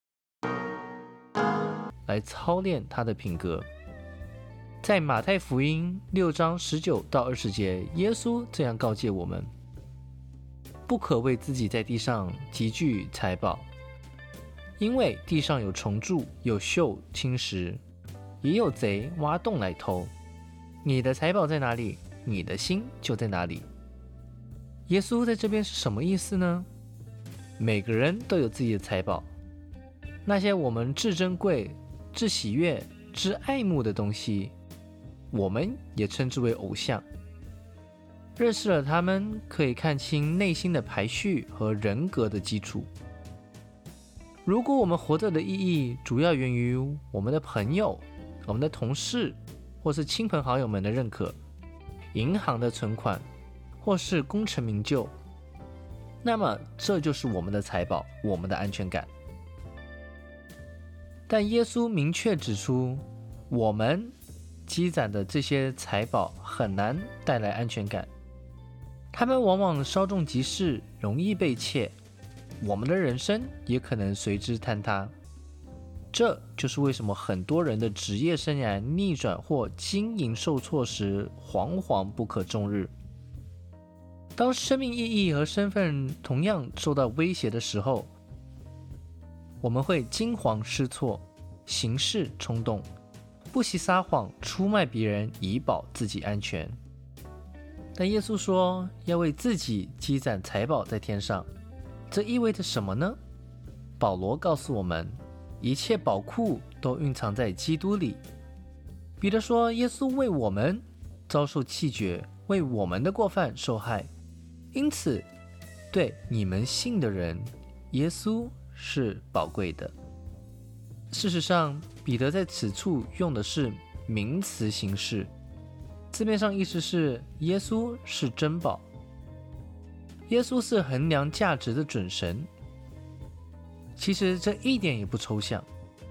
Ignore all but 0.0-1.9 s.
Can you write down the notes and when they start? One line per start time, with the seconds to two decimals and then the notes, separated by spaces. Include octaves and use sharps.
0.43 B1 D#4 A#4 C#5
1.35 G#1 G#3 A#3 B3 G#4 F5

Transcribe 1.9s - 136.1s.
来操练他的品格。在马太福音六章十九到二十节，耶稣这样告诫我们：不可为自己在地上积聚财宝，因为地上有虫蛀，有锈侵蚀。也有贼挖洞来偷，你的财宝在哪里，你的心就在哪里。耶稣在这边是什么意思呢？每个人都有自己的财宝，那些我们至珍贵、至喜悦、至爱慕的东西，我们也称之为偶像。认识了他们，可以看清内心的排序和人格的基础。如果我们活着的意义主要源于我们的朋友，我们的同事或是亲朋好友们的认可，银行的存款，或是功成名就，那么这就是我们的财宝，我们的安全感。但耶稣明确指出，我们积攒的这些财宝很难带来安全感，他们往往稍纵即逝，容易被窃，我们的人生也可能随之坍塌。这就是为什么很多人的职业生涯逆转或经营受挫时，惶惶不可终日。当生命意义和身份同样受到威胁的时候，我们会惊慌失措、行事冲动、不惜撒谎、出卖别人以保自己安全。但耶稣说要为自己积攒财宝在天上，这意味着什么呢？保罗告诉我们。一切宝库都蕴藏在基督里。彼得说：“耶稣为我们遭受气绝，为我们的过犯受害，因此对你们信的人，耶稣是宝贵的。”事实上，彼得在此处用的是名词形式，字面上意思是耶稣是珍宝，耶稣是衡量价值的准绳。其实这一点也不抽象，